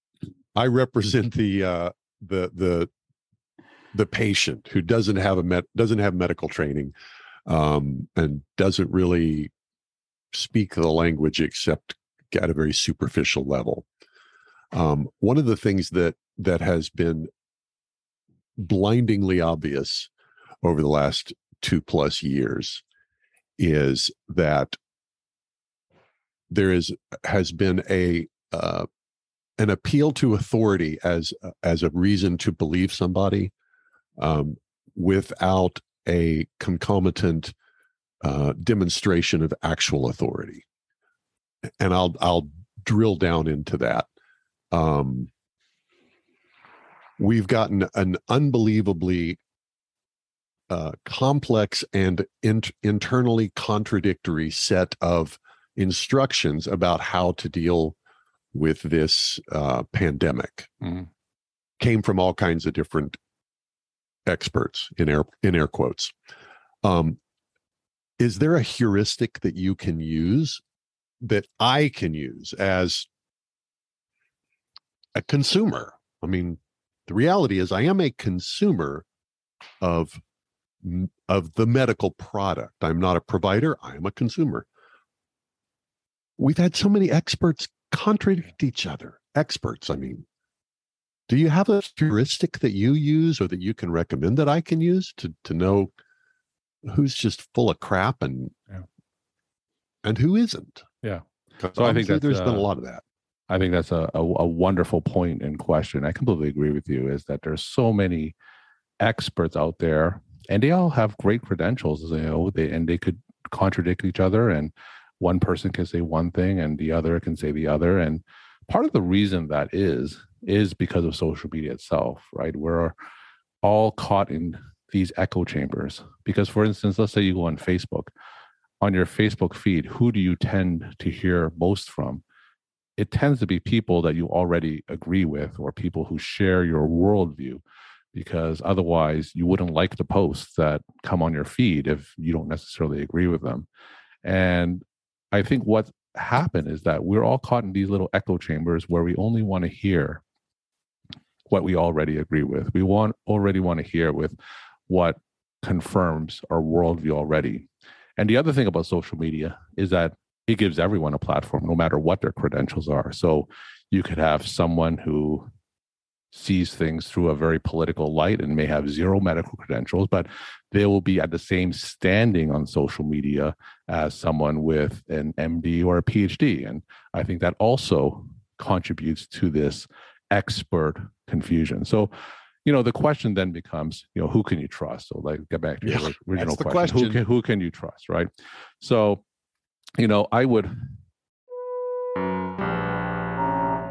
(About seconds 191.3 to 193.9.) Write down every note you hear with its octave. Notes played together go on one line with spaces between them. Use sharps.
B4
F#2
A#1 G3
A2 C3 C#4 A#5